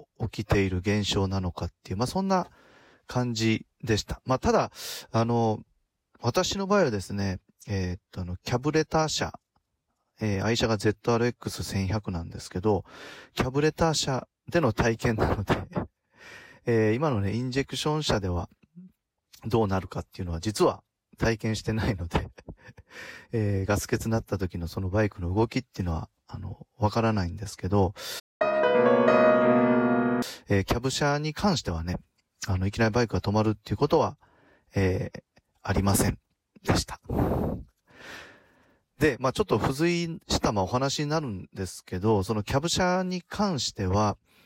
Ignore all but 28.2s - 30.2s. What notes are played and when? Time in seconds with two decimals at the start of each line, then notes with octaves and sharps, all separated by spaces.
28.41 C#2 D#5
28.63 B4
28.75 B2 A#3
28.86 C#5
29.08 C#2 D#5
29.41 B2 A#3
29.75 C#2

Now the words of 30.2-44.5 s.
えーキャブ車に関してはね、あの、いきなりバイクが止まるっていうことは、えーありませんでした。で、まあちょっと付随したまあお話になるんですけど、そのキャブ車に関しては、